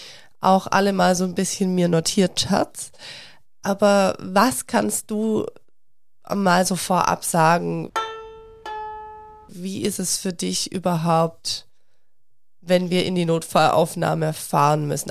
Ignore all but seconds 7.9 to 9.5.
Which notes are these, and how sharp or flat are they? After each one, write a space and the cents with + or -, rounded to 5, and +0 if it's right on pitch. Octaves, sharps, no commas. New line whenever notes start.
A4 +15
A4 -40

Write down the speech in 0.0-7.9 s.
auch alle mal so ein bisschen mir notiert, Schatz. Aber was kannst du mal so vorab sagen?